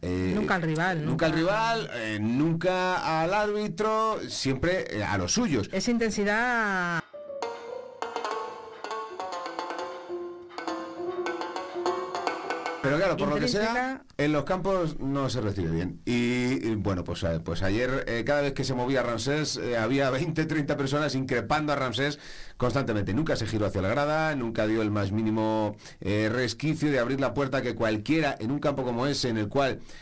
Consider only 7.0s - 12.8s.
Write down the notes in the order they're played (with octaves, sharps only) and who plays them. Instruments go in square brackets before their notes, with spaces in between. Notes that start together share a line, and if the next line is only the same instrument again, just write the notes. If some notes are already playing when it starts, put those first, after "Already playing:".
[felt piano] D5
C#5
[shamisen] A#3
[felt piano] B4
C5
[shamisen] A#3
A#3
G#3
[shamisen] A3 [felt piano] A#4
[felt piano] B4
A#4
A4
[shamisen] G#3
A3
[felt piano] F#4
[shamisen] F#3 [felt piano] G4
[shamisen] F3
E3
F3
E3
[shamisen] F3 [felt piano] F#4
[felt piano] F4
[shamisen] E3
[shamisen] F3 [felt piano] E4
[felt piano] F4
F#4
F4
[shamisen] E3
F3
F#3
[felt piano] F4
[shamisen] F3 [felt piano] F#4
[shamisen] F3 [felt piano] G4
[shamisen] E3
[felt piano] G4
[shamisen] E3
E3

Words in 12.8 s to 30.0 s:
Pero claro, por lo que sea, en los campos no se recibe bien. Y, y, bueno, pues, eh, pues ayer, cada vez que se movía Ramsés, había 20, 30 personas increpando a Ramsés constantemente. Nunca se giró hacia la grada, nunca dio el más mínimo resquicio de abrir la puerta que cualquiera en un campo como ese, en el cual